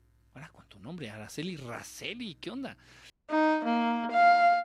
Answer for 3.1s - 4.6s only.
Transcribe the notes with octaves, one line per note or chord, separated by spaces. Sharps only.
D#4
A#3
F5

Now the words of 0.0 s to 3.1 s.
ahora con tu nombre, Araceli Raceli, ¿qué onda?